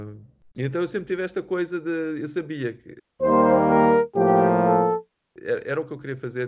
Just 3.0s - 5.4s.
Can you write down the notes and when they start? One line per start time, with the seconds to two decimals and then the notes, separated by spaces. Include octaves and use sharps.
3.22 D#2 D#3 G3 A#3 C5
3.69 A#4
4.16 A2 F3 A#3 G4
4.64 A4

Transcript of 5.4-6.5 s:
era, era o que eu queria fazer,